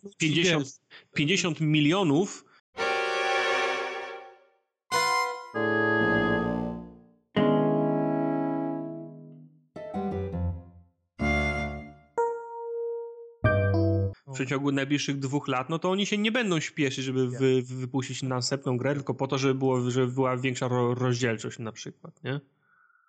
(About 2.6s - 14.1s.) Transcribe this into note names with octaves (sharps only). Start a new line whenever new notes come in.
C4 F#4 G4 A#4 C#5 D5
F4 B4 F#5 C6
A2 D3 G#4
A#1
D#3 G#3 B3 C#4 D4 E4
A4 D#5 E5
G3 G#3 B4 F#5 G5
F#2 G4 B4
F2
D2 F5
A#4
G2 D#5 D6 G6
E4